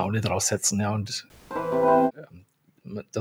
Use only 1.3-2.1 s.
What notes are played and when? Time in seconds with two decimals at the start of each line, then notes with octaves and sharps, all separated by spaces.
1.51 E3 B4 C5
1.72 C3
1.83 C3 B4 C5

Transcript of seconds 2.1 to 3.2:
äh, da